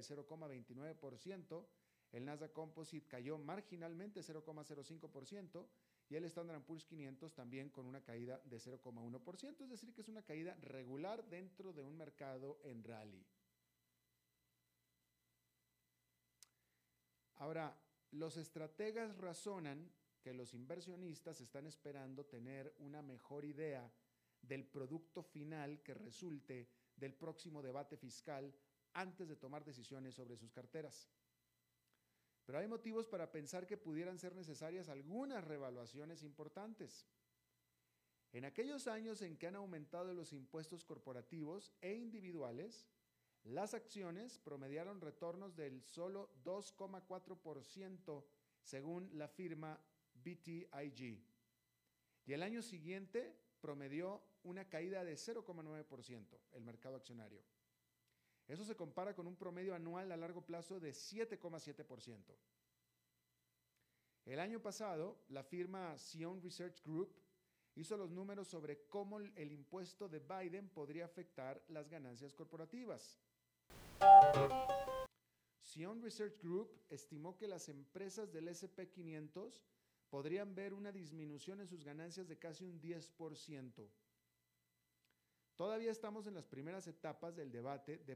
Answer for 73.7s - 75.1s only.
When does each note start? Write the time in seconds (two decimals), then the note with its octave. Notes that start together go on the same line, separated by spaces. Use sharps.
74.01 G3 G4 F5 G#5
74.21 D3
74.34 A2 C#3 G4 G#4
74.50 C4
74.69 C#5
74.87 C5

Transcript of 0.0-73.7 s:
0,29%, el Nasdaq Composite cayó marginalmente 0,05% y el Standard Poor's 500 también con una caída de 0,1%, es decir, que es una caída regular dentro de un mercado en rally. Ahora, los estrategas razonan que los inversionistas están esperando tener una mejor idea del producto final que resulte del próximo debate fiscal antes de tomar decisiones sobre sus carteras. Pero hay motivos para pensar que pudieran ser necesarias algunas revaluaciones importantes. En aquellos años en que han aumentado los impuestos corporativos e individuales, las acciones promediaron retornos del solo 2,4% según la firma BTIG. Y el año siguiente promedió una caída de 0,9% el mercado accionario. Eso se compara con un promedio anual a largo plazo de 7,7%. El año pasado, la firma Sion Research Group hizo los números sobre cómo el impuesto de Biden podría afectar las ganancias corporativas.